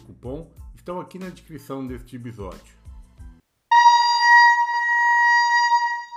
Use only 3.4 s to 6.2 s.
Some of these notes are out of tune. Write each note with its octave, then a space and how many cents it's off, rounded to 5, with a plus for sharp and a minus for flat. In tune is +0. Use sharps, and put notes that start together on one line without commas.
A#5 +35
A#5 +35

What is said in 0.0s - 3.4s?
o cupom estão aqui na descrição deste episódio.